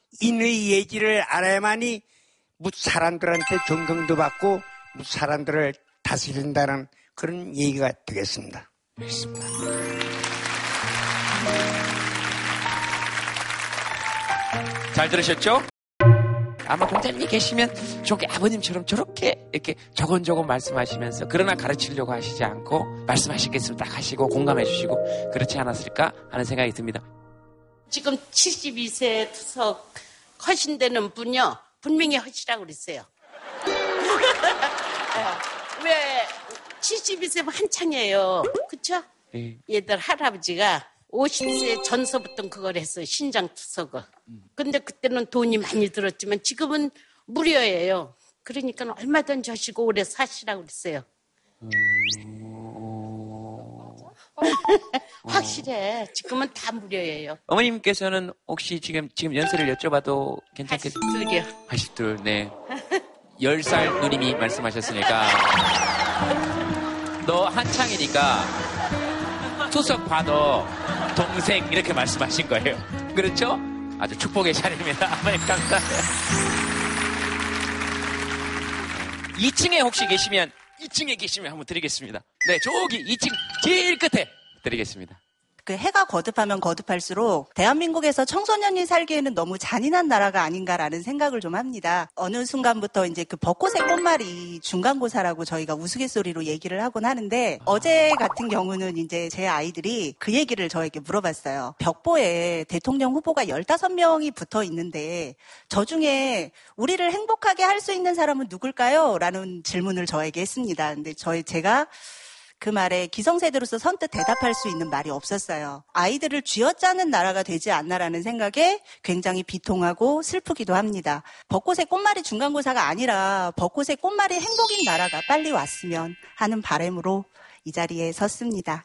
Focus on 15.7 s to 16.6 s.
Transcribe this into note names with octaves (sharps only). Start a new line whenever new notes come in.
A#2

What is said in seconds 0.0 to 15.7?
인의 예지를 알아야만이 무 사람들한테 존경도 받고 무 사람들을 다스린다는 그런 얘기가 되겠습니다. 잘 들으셨죠?